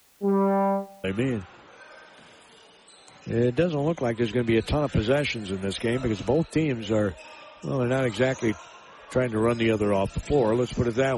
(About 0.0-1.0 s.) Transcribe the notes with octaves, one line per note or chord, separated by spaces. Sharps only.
G3